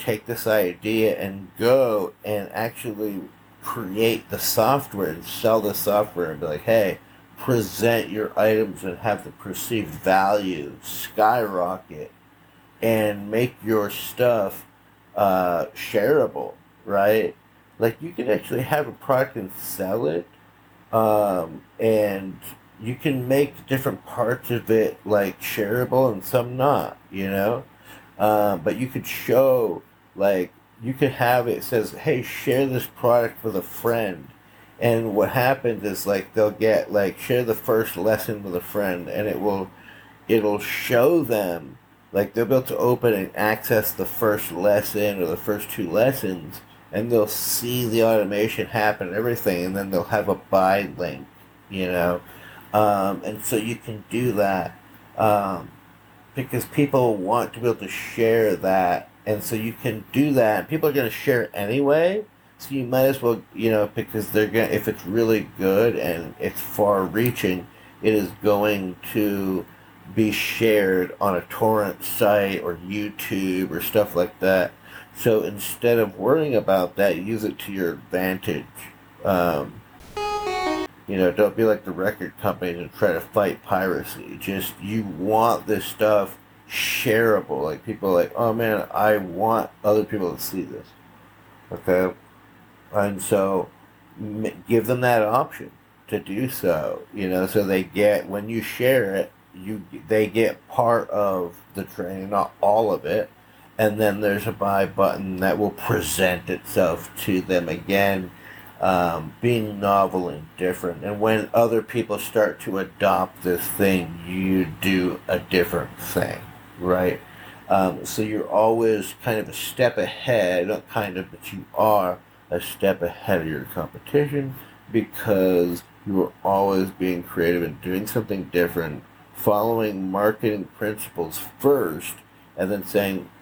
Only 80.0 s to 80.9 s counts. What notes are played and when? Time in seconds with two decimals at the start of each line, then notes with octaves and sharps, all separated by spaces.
80.17 G#4
80.47 F#4
80.66 D#4